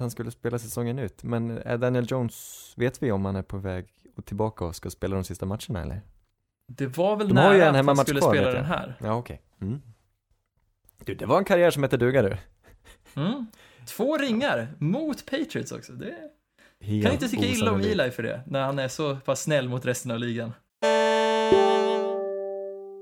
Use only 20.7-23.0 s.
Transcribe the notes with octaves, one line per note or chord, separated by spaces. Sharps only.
A3 D5
G4